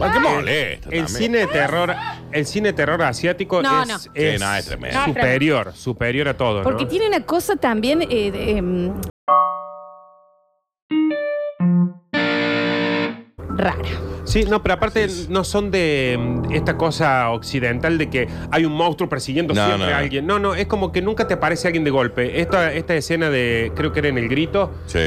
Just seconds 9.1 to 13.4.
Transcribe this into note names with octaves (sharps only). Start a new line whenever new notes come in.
D5 F#5 A#5 C#6 D#6
D#4
D5
F3
A#3 D4